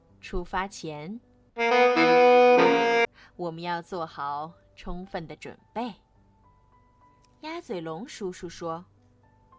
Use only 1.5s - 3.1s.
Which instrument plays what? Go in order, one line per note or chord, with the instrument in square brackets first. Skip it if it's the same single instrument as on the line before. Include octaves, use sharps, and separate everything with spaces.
[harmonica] A#3
B3
E3 B3
C#3 F3 A#3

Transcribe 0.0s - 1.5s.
出发前